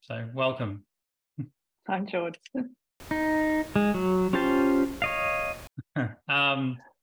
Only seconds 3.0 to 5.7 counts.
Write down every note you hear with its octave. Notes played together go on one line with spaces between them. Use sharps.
D#4
G#3
F#3
C#4 F4 G4 C5 A5
C#5 D#5 F5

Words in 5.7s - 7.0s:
um,